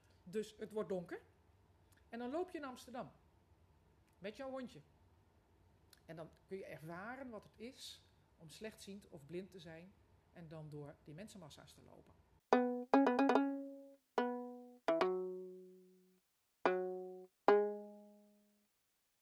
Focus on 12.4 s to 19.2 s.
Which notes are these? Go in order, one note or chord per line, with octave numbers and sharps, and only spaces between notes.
B3
C#4
B3
C#4
B3
C#4
B3
E3
F#3
F#3
G#3